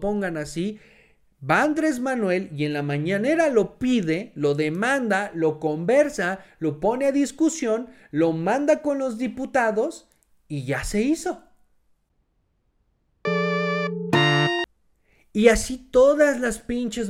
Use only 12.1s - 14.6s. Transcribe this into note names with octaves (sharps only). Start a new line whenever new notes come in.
F3 G#4 A4 D5
D3 F4 A#5